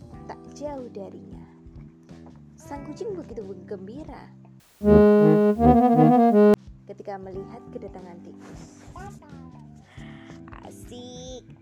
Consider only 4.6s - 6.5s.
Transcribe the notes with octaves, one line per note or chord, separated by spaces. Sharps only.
D#2 G#3
D#3
D#2 A#3
B3
A#3
B3
A#3
D#3 B3
A#3
B3
A#3
G#3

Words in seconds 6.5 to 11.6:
ketika melihat kedatangan tikus. Asik,